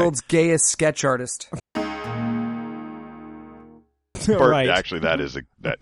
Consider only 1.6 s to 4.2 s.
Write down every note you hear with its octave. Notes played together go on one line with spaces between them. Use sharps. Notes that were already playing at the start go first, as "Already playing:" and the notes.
C#2 D#4
A#2 D#3 A#3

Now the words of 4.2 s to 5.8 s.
Or- right. Actually, that is a, that.